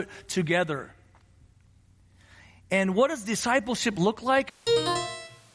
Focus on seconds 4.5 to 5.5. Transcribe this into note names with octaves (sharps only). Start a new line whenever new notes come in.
A#4
D#4
F4
E5